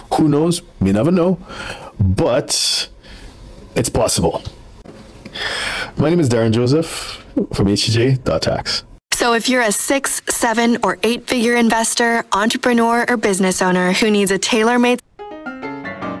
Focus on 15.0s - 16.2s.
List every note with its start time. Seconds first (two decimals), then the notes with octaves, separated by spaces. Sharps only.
15.19 G#4
15.31 D#4
15.46 C4 F6
15.62 C#3 A4 C7
15.84 F#1 G2 C#5 A6 B6 C7
16.02 C#2 F#2 A#2 D4 D#4 D6